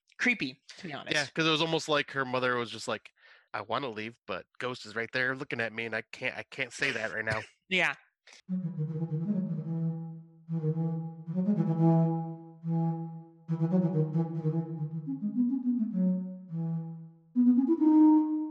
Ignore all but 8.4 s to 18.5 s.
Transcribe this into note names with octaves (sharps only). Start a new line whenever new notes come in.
F#3
E3
D#3
E3
D#3
E3
D#3
E3
G#3
F#3
E3
D#3
E3
E3
D#3
E3
E3
F#3
G#3
E3
E3
E3
E3
E3
E3
F#3
E3
D#3
E3
E3
D#3
E3
D#3
E3
C#4
G#3
B3
C#4
B3
A3
F#3
E3
B3
B3
C#4
E4
D#4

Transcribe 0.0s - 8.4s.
creepy to be honest. Yeah, because it was almost like her mother was just like, "I want to leave, but Ghost is right there looking at me, and I can't, I can't say that right now." yeah.